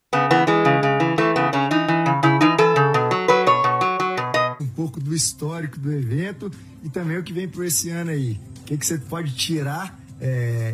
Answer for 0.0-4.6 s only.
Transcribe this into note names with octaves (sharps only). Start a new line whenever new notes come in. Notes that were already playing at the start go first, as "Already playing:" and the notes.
C#3 B3
E3 B3
E3 G#3
C#3
C#3
E3
E3 A3
C#3 B3
C#3 C#4
E3 D#4
E3
C#3
C#3 E4
E3 D#4
E3 A4
C#3
B2
F#3
F#3 B4
B2 C#5
B2
F#3
F#3
B2
B2 D#5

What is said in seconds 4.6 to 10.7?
um pouco do histórico do evento e também o que vem para esse ano aí. O que, que você pode tirar é,